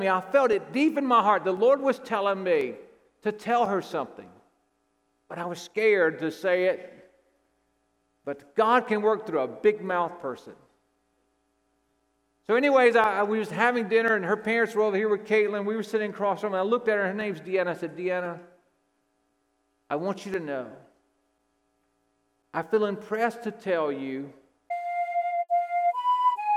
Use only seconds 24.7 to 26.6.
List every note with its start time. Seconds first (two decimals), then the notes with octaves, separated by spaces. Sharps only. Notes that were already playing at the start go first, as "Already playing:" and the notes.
Already playing: F5
25.50 F5
25.94 B5
26.37 G#5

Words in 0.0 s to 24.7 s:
me, I felt it deep in my heart. The Lord was telling me to tell her something. But I was scared to say it. But God can work through a big mouth person. So, anyways, I, I, we was having dinner, and her parents were over here with Caitlin. We were sitting across from her, I looked at her. Her name's Deanna. I said, Deanna, I want you to know I feel impressed to tell you